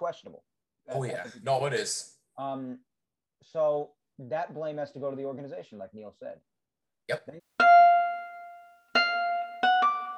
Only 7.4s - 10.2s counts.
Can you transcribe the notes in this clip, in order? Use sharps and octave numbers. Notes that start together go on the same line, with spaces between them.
F5
F5
F#5
D6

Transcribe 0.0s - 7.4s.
questionable. oh yeah. No, it is. Um, so that blame has to go to the organization, like Neil said. Yep. Then